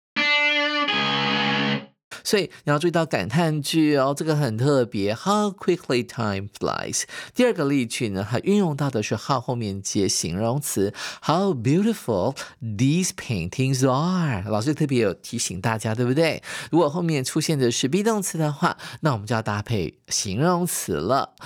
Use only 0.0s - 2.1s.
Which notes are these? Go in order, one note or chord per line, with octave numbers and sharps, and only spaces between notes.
D4
C#2 G#4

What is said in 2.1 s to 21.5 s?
所以你要注意到感叹句哦，这个很特别。How quickly time flies？第二个例句呢，它运用到的是 how 后面接形容词。How beautiful these paintings are！老师特别有提醒大家，对不对？如果后面出现的是 be 动词的话，那我们就要搭配形容词了。